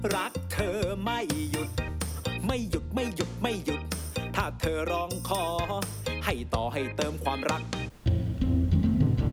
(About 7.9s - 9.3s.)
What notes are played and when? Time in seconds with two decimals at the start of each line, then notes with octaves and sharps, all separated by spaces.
8.06 F2 A2
8.41 G#1 E2 C4
8.71 F2 D#3 G#3 C#4
8.83 D#3 A3 B3 C4
9.00 G2 B2 D3
9.17 E1 C2 A2 D3